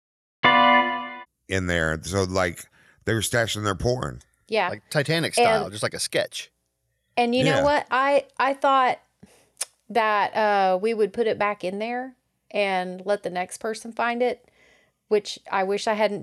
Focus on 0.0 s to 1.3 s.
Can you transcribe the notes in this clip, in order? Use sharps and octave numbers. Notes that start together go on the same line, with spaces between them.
B3 F4 B4 D5